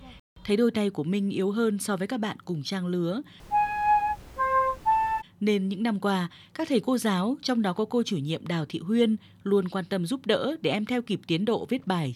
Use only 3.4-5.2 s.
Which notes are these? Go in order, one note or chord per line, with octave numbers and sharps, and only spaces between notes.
G#5
C5
A5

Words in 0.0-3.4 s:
Thấy đôi tay của Minh yếu hơn so với các bạn cùng trang lứa,